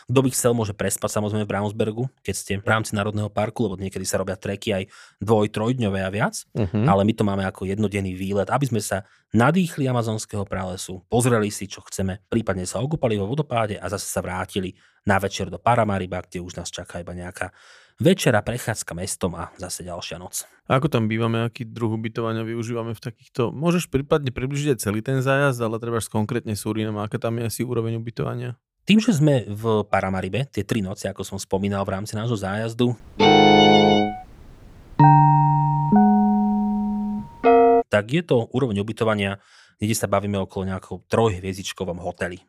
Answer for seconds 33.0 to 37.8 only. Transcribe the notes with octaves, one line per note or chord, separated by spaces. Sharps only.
G#2 D#3 F4 A4 F#5
D3 G5 A#5
G#3 F#5
C4 A#4 F5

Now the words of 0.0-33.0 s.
Kto by chcel, môže prespať samozrejme v Brownsbergu, keď ste v rámci národného parku, lebo niekedy sa robia treky aj dvoj, trojdňové a viac, uh-huh. ale my to máme ako jednodenný výlet, aby sme sa nadýchli amazonského pralesu, pozreli si, čo chceme, prípadne sa okúpali vo vodopáde a zase sa vrátili na večer do Paramariba, kde už nás čaká iba nejaká večera, prechádzka mestom a zase ďalšia noc. A ako tam bývame, aký druh ubytovania využívame v takýchto... Môžeš prípadne približiť celý ten zájazd, ale treba konkrétne Surinam, aká tam je asi úroveň ubytovania? Tým, že sme v Paramaribe, tie tri noci, ako som spomínal v rámci nášho zájazdu,